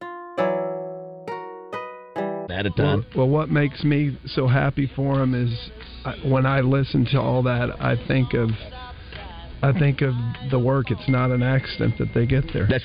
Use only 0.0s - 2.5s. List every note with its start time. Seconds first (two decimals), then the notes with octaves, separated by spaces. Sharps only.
0.01 F4
0.38 E3 F#3 E4 D5
1.28 F#4 A#4
1.73 B4 D#5
2.16 E3 G3